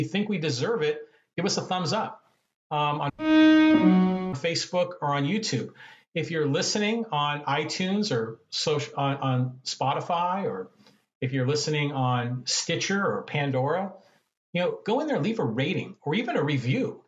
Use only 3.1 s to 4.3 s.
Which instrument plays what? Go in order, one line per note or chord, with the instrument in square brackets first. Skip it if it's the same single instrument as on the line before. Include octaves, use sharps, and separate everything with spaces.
[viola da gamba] D#4
F#3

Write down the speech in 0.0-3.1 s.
think we deserve it, give us a thumbs up um, on